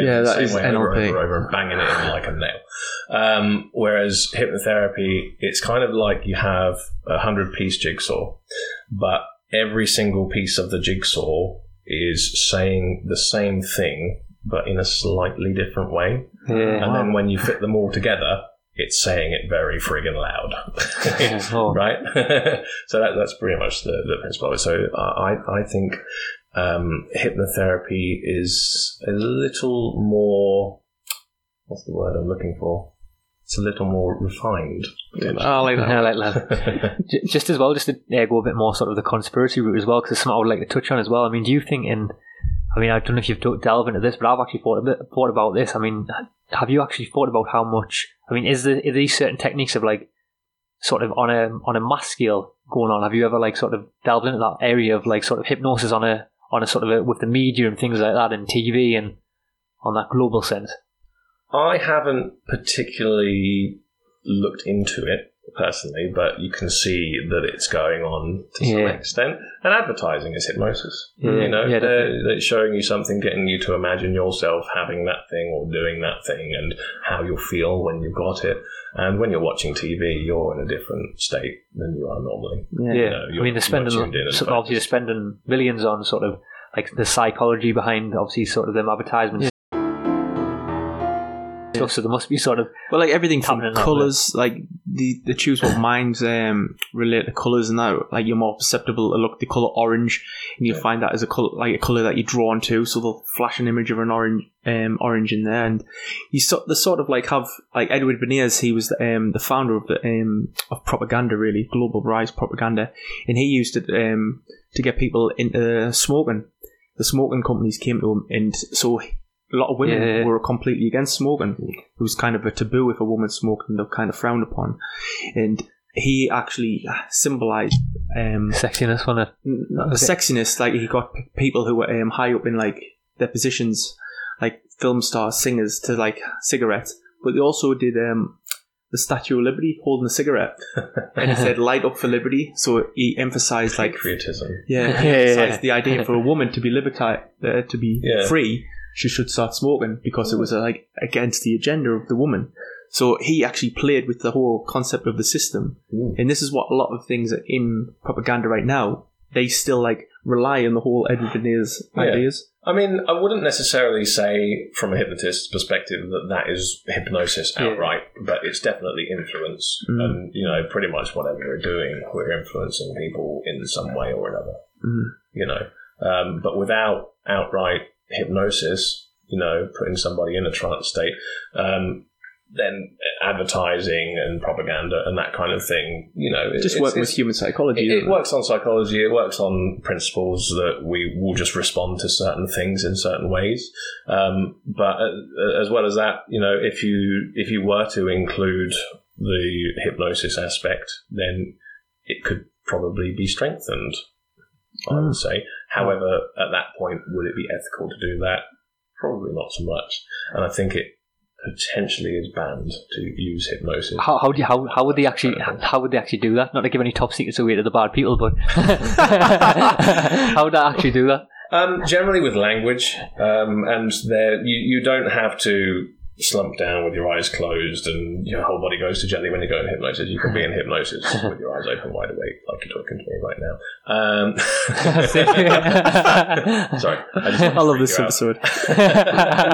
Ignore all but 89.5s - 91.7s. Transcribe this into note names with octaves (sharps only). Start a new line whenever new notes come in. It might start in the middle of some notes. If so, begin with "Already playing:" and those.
D2 E4
D3 F3 C4 E4
E1 E4
E2 E3
F4